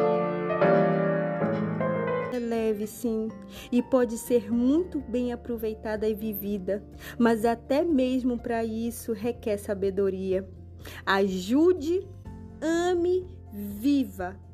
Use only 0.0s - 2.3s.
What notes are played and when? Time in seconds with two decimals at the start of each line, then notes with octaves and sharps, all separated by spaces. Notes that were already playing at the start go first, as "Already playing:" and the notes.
Already playing: D3 F3 A3 D4
0.50 D#5
0.61 E3 G3 A#3 C#4 D5
1.40 A2 E3 G#3 C#5
1.81 C5
1.95 A#4
2.07 B4